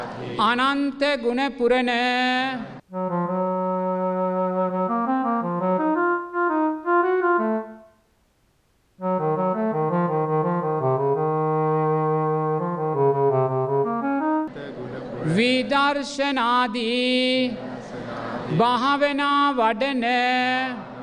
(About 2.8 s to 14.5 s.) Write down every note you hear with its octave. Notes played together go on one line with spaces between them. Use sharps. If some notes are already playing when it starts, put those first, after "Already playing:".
F#3
F3
F#3
F#3
A#3
C4
A#3
F3
F#3
D#4
F4
F4
D#4
F4
F#4
F4
A3
F#3
D#3
F#3
A3
D#3
F3
D#3
D#3
F3
D#3
C3
C#3
D#3
F3
D#3
C#3
C#3
C3
C3
C#3
A#3
C#4
D#4